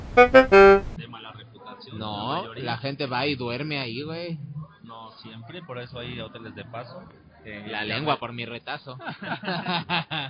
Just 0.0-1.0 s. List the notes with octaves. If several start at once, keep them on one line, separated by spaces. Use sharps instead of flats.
B3
C4
G3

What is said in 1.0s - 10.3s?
De mala reputación. No, la gente va y duerme ahí, güey. No siempre, por eso hay hoteles de paso. La lengua por mi retazo.